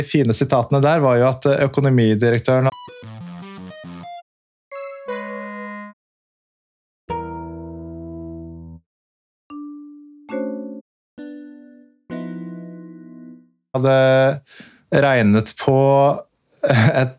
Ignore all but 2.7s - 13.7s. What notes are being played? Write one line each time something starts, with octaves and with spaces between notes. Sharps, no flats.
B5
B4
A2
F2
G3
F#2
D#5
F2
F5
C#5 E6 C7
G#3 B4
E2 E4 A#4
D4
A3 C#4 D4 F#4 C5 C#5
B3 D4
F3 B3 D#4 E4